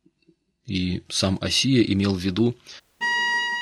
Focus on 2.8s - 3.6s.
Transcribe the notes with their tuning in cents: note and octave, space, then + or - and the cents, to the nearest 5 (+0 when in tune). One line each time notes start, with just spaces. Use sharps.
A#5 +45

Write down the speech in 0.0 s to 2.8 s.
И сам Осия имел в виду